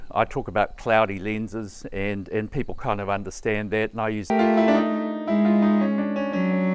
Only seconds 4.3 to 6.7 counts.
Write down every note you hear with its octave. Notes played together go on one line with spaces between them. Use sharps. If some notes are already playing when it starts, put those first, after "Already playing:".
Already playing: A3 G4 A#4
F4
E4
D4
D#4
G#3 E4
F4
D#4
C#4
D4
C#4
F#3 C#4
C#4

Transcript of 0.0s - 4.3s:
I talk about cloudy lenses, and, and people kind of understand that, and I use